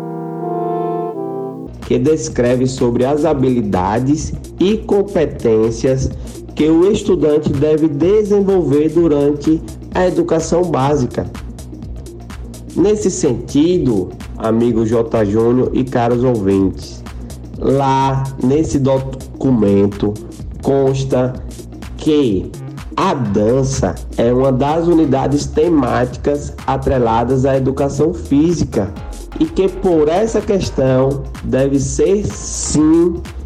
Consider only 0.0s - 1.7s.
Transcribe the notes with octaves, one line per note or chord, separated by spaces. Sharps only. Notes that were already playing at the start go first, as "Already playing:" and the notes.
Already playing: E3 G3 A#3
F4 A4
C3 E3 A3 C4 E4 G4